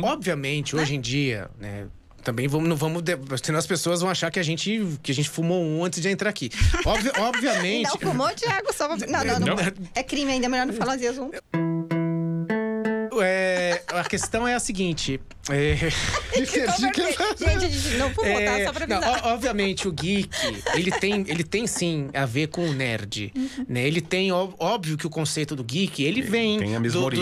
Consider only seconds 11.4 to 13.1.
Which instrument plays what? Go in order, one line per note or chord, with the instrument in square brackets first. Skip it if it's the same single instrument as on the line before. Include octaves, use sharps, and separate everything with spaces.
[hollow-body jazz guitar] E3
E3
A3
A3